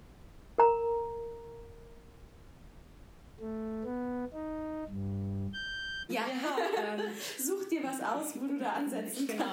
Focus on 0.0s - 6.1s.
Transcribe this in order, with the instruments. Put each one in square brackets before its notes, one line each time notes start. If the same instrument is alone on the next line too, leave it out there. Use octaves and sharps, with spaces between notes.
[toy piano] A#4 A#5
[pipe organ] A3
B3
D#4
G2
G6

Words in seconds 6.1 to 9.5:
Ja, ähm, such dir was aus, wo du da ansetzen genau, kannst.